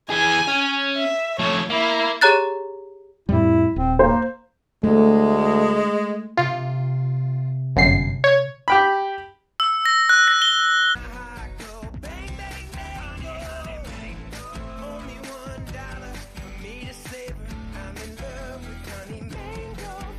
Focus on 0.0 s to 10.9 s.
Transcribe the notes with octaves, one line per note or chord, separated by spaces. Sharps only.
E3 G#4 G#5
C#4
E5
F3 A3 C#5
A#3 E4
G4 G#4 C#5 A#5 F#6 A6
F2 A2 G3 E4
D#1 C4
A#3 C5
D2 G#3 A3
C3 F4
G1 F#2 C7
C#5
G4 G5 B5
E6
A#6
F#6
A#6
G7